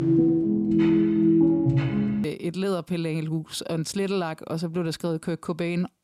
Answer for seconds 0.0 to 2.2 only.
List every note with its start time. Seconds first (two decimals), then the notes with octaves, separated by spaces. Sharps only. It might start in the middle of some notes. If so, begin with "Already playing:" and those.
Already playing: C#3 E3
0.18 B3
0.43 G#3
0.67 E3
0.92 G#3
1.16 E3
1.41 C#4
1.65 C#3
1.90 G#3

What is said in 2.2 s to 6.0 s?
et læderpillangelhus og en slettelak, og så blev der skrevet Kurt Cobain